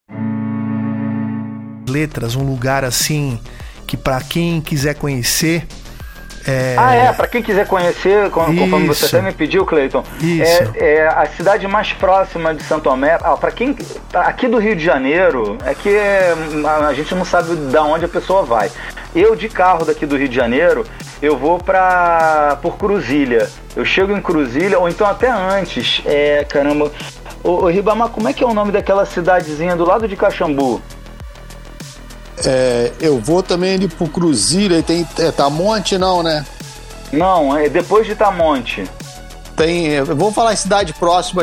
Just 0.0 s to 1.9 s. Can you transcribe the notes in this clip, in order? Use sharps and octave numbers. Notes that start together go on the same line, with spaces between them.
A2 C#3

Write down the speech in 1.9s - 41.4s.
Letras, um lugar assim que pra quem quiser conhecer. É, Ah, é, pra quem quiser conhecer, con- conforme você Isso. até me pediu, Cleiton, Isso. é, é a cidade mais próxima de Santo Tomé. Ah, para quem aqui do Rio de Janeiro, é que a, a gente não sabe da onde a pessoa vai. Eu de carro daqui do Rio de Janeiro, eu vou pra por Cruzilha. Eu chego em Cruzilha ou então até antes. É, caramba. Ô, ô Ribamar, como é que é o nome daquela cidadezinha do lado de Caxambu? É, eu vou também ali pro Cruzilha e tem é, Tamonte, não, né? Não, é depois de Tamonte. Tem. Eu vou falar em cidade próxima